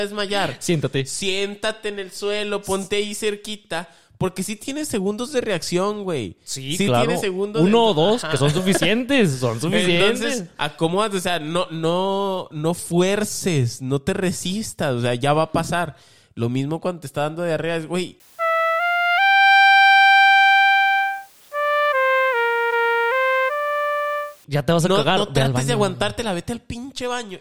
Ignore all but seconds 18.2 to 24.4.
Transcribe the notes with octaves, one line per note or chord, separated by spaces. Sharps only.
E5
F5
G5
D5
C5
A#4
A#4
C5
D5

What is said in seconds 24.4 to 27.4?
Ya te vas a cagar. No trates de aguantártela, vete al pinche baño.